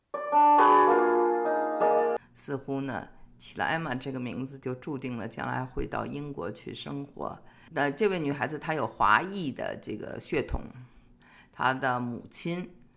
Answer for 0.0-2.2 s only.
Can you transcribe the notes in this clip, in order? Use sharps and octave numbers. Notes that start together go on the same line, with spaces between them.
D5
D4
F#4 G#4 B4 D5
A#3 F4
D#4
G#3 A#3 D5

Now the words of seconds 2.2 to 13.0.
似乎呢起了 Emma 这个名字，就注定了将来会到英国去生活。那这位女孩子她有华裔的这个血统，她的母亲